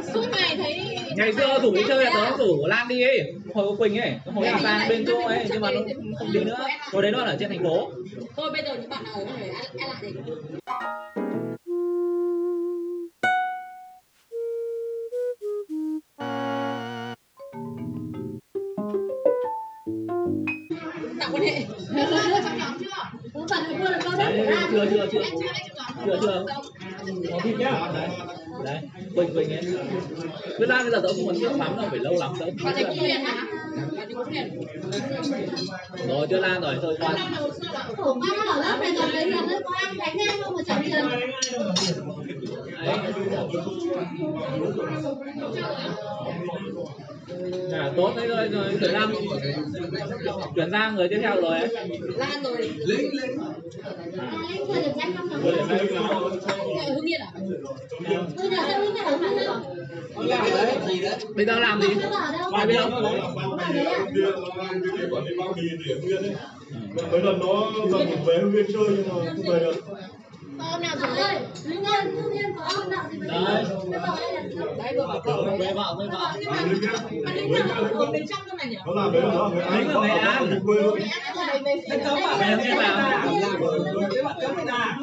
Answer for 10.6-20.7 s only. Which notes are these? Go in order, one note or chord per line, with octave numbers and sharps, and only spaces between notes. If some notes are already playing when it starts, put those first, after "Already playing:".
F#5 G5 B5 C6 D6 D#6
D#5 G#5 A#5 D#6 F6 A#6
G3 A#3 B3 C#4 D#4 G#4
B2 E3 A3
F4
F#5
A#4
B4
G#4
D#4
A#2 C#4 F#5
C#5 C6
B2 D#3 A#3 G4 A5
G#2
F2 B2 E3 A#3 B3 D#4
G#2 D#4
C3 A3 D#4 F#4 G4
G4
G#3
G4
C5
B4
A5
A2
F4
G#1
D#7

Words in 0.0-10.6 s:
Suốt ngày thấy ngày xưa rủ đi chơi là tớ rủ Lan đi ấy hồi có Quỳnh ấy hồi là sang bên chỗ ấy nhưng mà nó không đi nữa. hồi đấy nó ở trên thành phố. Thôi bây giờ những bạn nào ở đây ăn ăn lại để